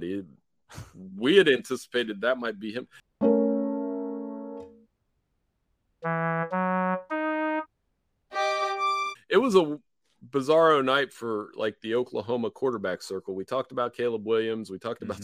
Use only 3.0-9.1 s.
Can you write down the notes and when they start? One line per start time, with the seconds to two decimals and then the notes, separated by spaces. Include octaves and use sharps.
3.21 A3 C#4 A#4
6.04 E3
6.51 F#3
7.10 D#4
8.34 G4 D#5 D6
8.78 D6